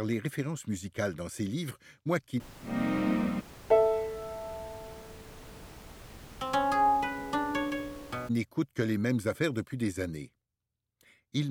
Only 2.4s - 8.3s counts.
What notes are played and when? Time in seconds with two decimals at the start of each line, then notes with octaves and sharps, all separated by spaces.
2.63 F2 C3 G3 A#3 C4 D#4
3.70 A4 E5
6.41 C4
6.53 C#4
6.72 G#4
7.02 B4
7.33 D4
7.55 C#5
7.72 C#5
8.12 B2